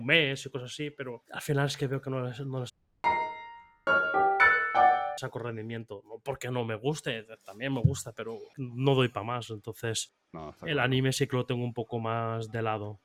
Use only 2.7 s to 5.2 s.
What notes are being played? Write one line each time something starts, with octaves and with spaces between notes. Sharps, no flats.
A#5 C7
C#5 F6
G4
E6 F#6 A6 C#7
D5 F#5 G5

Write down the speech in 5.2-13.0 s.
saco rendimiento. Porque no me guste, también me gusta, pero no doy para más. Entonces, No, el claro. anime sí que lo tengo un poco más de lado.